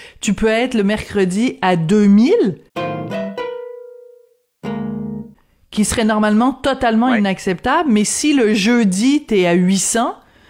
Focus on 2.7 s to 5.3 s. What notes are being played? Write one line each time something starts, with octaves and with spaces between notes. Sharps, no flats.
B1 A2 D#3 F4 C5 C6
G3 B4 D#5 E5
A#4 B4
D2 G#3 A#3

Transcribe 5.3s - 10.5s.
qui serait normalement totalement inacceptable, mais si le jeudi, t'es à 800,